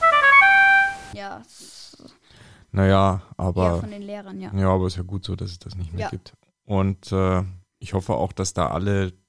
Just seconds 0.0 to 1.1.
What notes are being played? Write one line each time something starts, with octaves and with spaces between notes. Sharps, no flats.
E5
D5
C#5
C#6
G5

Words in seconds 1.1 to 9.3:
ja, es ist naja, aber von den Lehrern, ja. Ja, aber ist ja gut so, dass es das nicht mehr Ja. gibt. Und äh, ich hoffe auch, dass da alle